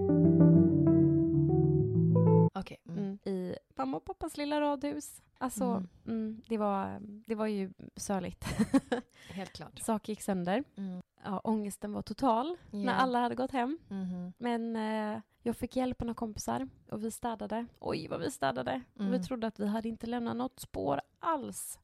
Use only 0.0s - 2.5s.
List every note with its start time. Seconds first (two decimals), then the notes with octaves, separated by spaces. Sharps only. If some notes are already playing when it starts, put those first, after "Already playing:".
Already playing: F#2 G4
0.09 E3 D4
0.24 F#2 E4
0.40 E3 D4
0.56 F#2 E4
0.71 D3 D4
0.87 F#2 E4
1.02 D3
1.18 E2
1.34 D3
1.48 E2 F#4
1.64 D3
1.80 A2
1.95 E3
2.11 A2 B4
2.26 E3 A4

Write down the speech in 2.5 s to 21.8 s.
Okej. Mm. Mm. I mamma och pappas lilla radhus. Alltså, Mm. mm, det, var, det var ju sörligt. Helt klart. Saker gick sönder. Mm. Ja, ångesten var total när Ja. alla hade gått hem. Mhm. Men eh, jag fick hjälp av några kompisar och vi städade. Oj, vad vi städade. Mm. vi trodde att vi hade inte lämnat något spår alls.